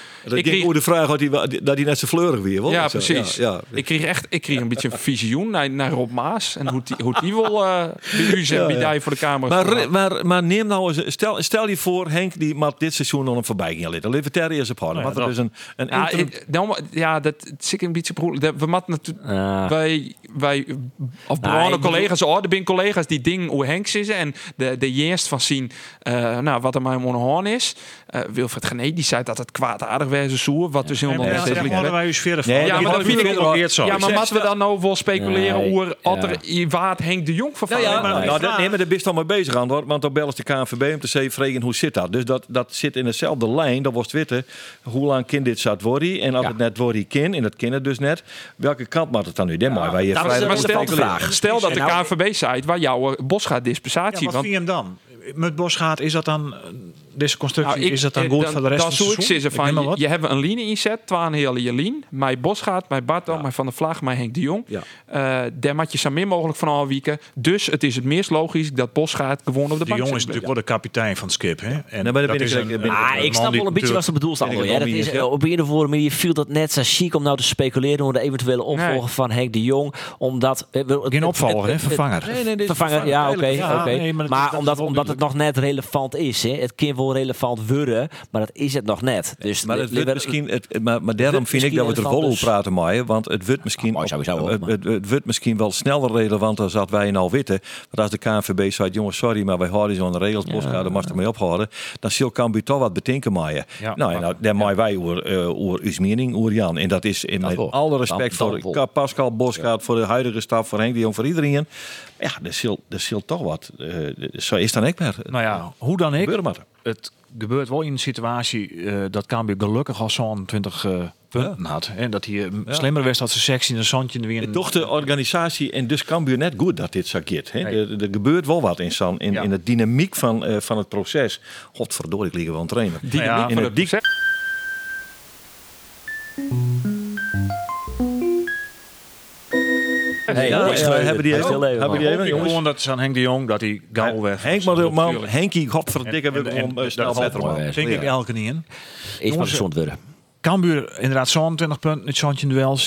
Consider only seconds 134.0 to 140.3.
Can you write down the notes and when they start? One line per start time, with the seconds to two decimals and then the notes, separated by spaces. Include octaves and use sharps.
134.05 G6
136.08 A6
136.38 C#4
136.51 B2
136.85 G#3
137.17 G6
137.34 G2
137.50 F5
137.69 C6
137.88 B1
138.00 B3
138.22 F4
138.47 G#6
139.53 C4 E4 B4 A#6